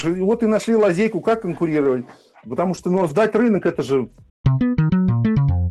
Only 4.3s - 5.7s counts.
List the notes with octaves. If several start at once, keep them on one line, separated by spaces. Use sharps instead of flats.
C3
B3
D#3
F#3
A#2
A3
C#3
F2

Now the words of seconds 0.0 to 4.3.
Вот и нашли лазейку, как конкурировать. Потому что ну, сдать рынок это же,